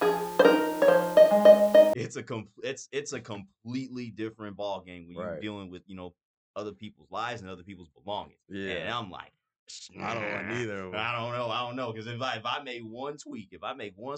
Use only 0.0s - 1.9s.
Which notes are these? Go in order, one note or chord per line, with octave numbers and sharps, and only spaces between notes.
F3 G#4
C5
D#4 A#4
C#5
F3 C5
D#5
G#3
D#5
D#4 D#5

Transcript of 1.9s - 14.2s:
It's a com- it's it's a completely different ball game when you're dealing with you know other people's lives and other people's belongings. Yeah. and I'm like, I don't want neither. I don't know. I don't know because if I if I make one tweak, if I make one